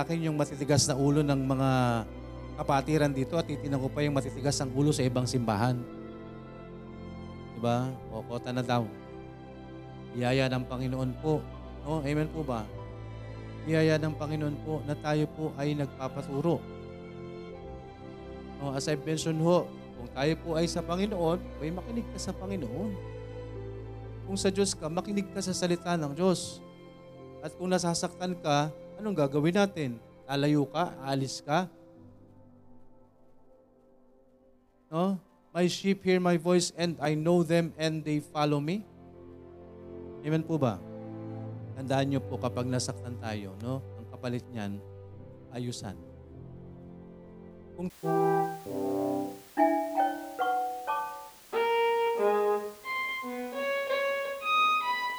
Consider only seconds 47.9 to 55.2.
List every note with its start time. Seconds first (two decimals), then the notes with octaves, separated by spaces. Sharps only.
48.04 E3 G4
48.66 G2 C3
49.57 D4 E4 E5 G#5
49.95 C#5 D#5 G5 A#5
50.39 B4 F#5 C#6
50.87 C#5 A5 C#6 D6
51.53 A#4
52.18 G#3
52.84 C6
53.24 B3
53.54 C#5
53.89 C#5
54.42 D#6
54.82 B5